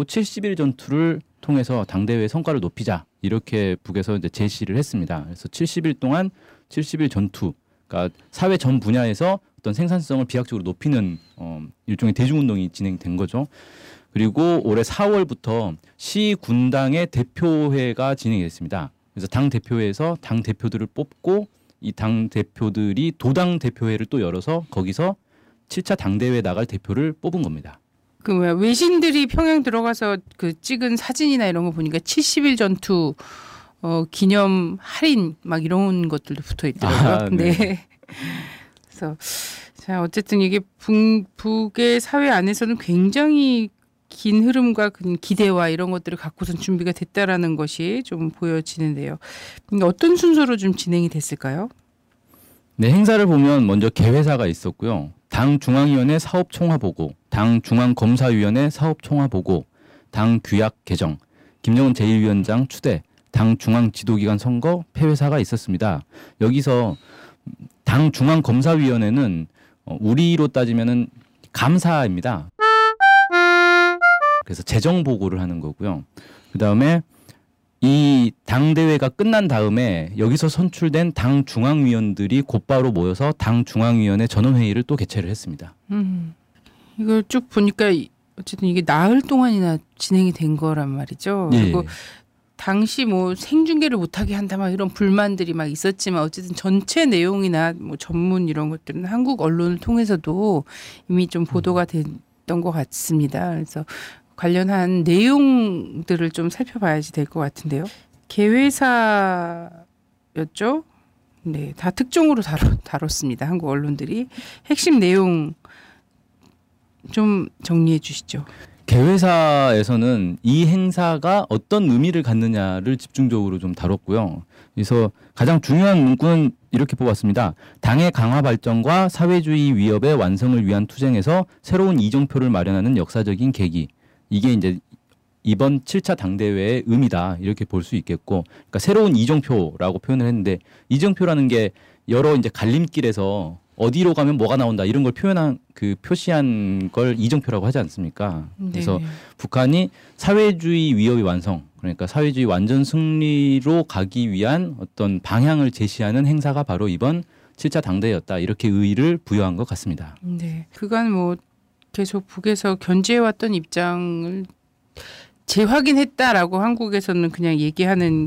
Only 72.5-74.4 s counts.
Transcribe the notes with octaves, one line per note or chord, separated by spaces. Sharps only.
A4
G5
F4
F5
D5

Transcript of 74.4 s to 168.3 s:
그래서 재정 보고를 하는 거고요. 그 다음에 이 당대회가 끝난 다음에 여기서 선출된 당 중앙위원들이 곧바로 모여서 당 중앙위원회 전원회의를 또 개최를 했습니다. 음, 이걸 쭉 보니까 이- 어쨌든 이게 나흘 동안이나 진행이 된 거란 말이죠. 예. 그리고 당시 뭐 생중계를 못하게 한다 막 이런 불만들이 막 있었지만 어쨌든 전체 내용이나 뭐 전문 이런 것들은 한국 언론을 통해서도 이미 좀 보도가 됐던 것 같습니다. 그래서 관련한 내용들을 좀 살펴봐야지 될것 같은데요. 개회사였죠. 네, 다 특종으로 다뤘, 다뤘습니다. 한국 언론들이 핵심 내용 좀 정리해 주시죠. 개회사에서는 이 행사가 어떤 의미를 갖느냐를 집중적으로 좀 다뤘고요. 그래서 가장 중요한 문구는 이렇게 뽑았습니다. 당의 강화 발전과 사회주의 위협의 완성을 위한 투쟁에서 새로운 이정표를 마련하는 역사적인 계기. 이게 이제 이번 7차 당대회의 의미다. 이렇게 볼수 있겠고. 그러니까 새로운 이정표라고 표현을 했는데 이정표라는 게 여러 이제 갈림길에서 어디로 가면 뭐가 나온다 이런 걸 표현한 그 표시한 걸 이정표라고 하지 않습니까? 그래서 네. 북한이 사회주의 위협의 완성 그러니까 사회주의 완전 승리로 가기 위한 어떤 방향을 제시하는 행사가 바로 이번 7차 당대였다 이렇게 의의를 부여한 것 같습니다. 네. 그간 뭐 계속 북에서 견제해왔던 입장을 재확인했다라고 한국에서는 그냥 얘기하는